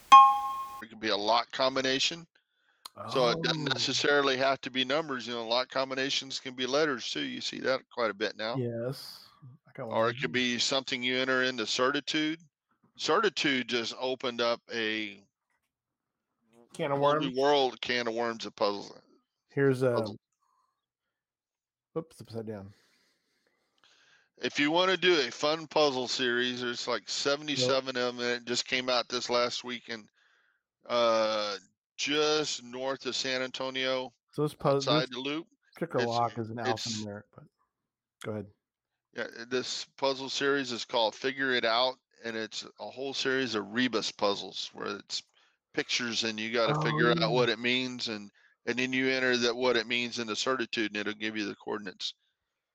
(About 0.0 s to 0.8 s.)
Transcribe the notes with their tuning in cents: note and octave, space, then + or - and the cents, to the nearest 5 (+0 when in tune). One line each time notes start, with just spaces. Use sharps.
G#5 -20 C6 +45